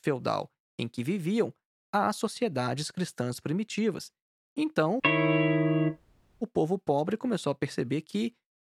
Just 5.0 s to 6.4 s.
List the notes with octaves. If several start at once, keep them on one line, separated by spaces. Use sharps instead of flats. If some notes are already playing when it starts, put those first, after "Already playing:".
D#3 E4 C#5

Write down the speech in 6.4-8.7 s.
o povo pobre começou a perceber que